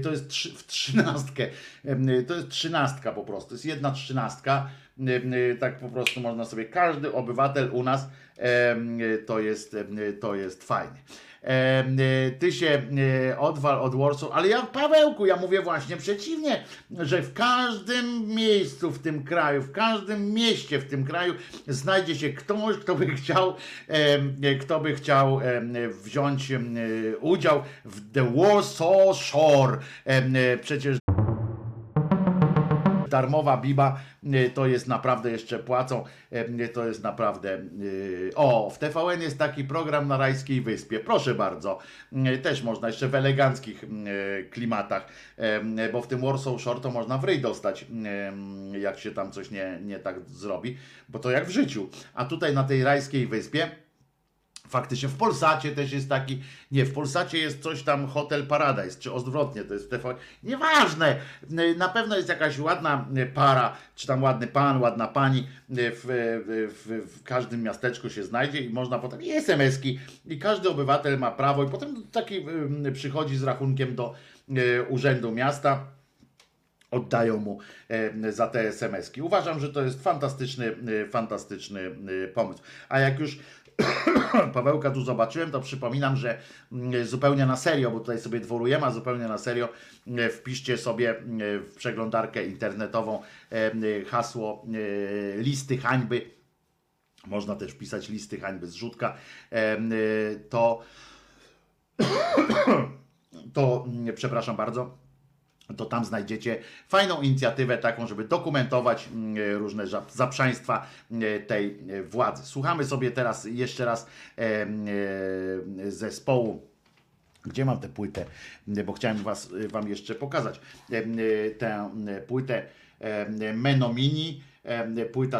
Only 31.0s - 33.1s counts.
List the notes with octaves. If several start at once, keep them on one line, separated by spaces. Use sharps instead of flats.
G2
A2
A#2
D#3
G3
F#3
D#3
D#3
D#3
G3